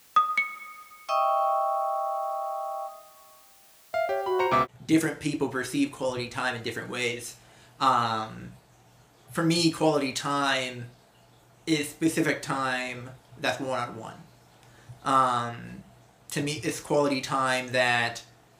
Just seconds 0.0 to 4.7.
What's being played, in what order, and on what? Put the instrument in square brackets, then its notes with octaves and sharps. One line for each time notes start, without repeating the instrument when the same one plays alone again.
[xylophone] D#6
C#7
[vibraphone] D#5 E5 G5 C#6 D#6 E6
[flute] E5 [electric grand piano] F5
[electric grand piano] G4 [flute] C#5
[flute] F#4 [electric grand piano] B5
[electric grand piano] C5 A#5 C#7
[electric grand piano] C#2 B2 E5 [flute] D6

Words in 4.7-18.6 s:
different people perceive quality time in different ways. Um, for me, quality time is specific time that's one on one. To me, it's quality time that.